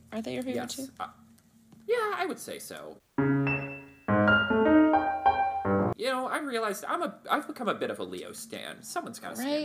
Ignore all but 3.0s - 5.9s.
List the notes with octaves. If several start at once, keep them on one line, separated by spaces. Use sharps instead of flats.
C#3
E7
G#2
F6
A3
D#4
G5
G5
G2
A#1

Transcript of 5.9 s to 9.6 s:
You know, I realized I'm a I've become a bit of a Leo stan. Someone's got to Right.